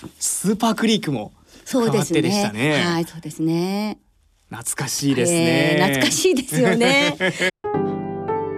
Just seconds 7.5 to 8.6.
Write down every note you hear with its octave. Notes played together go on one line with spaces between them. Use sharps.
G#4
G1 G2 E3 G3 G4
A4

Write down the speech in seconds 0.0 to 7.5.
スーパークリークも変わってでしたね、ね、はいそうですね。懐かしいですね、えー、懐かしいですよね。